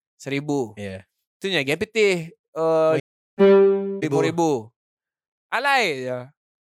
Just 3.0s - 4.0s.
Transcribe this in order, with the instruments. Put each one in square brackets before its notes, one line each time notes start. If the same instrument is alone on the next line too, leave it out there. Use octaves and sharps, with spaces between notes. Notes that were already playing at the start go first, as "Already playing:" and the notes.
[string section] G3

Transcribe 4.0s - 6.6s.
lima ribu alai ya